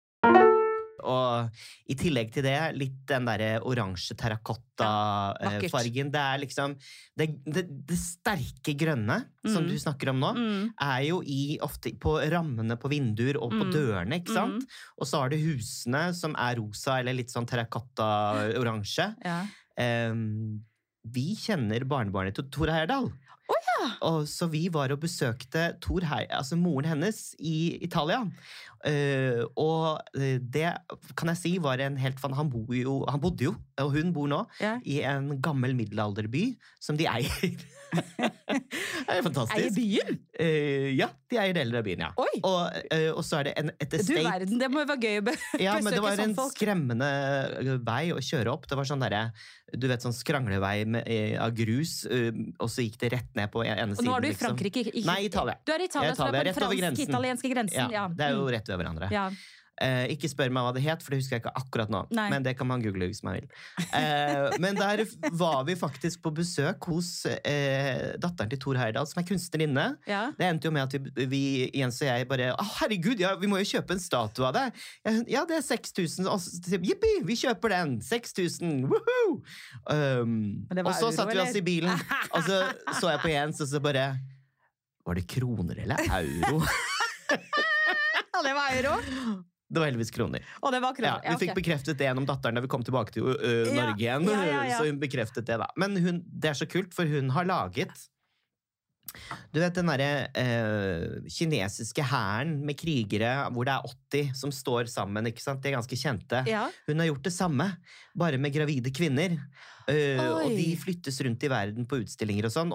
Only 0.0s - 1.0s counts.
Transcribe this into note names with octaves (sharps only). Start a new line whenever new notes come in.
A#3
F4
F#4
A4